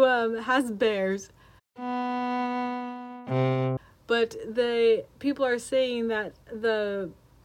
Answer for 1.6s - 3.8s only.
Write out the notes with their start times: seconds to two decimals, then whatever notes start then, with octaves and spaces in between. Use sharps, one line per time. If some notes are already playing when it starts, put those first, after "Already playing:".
1.79 B3
3.28 C3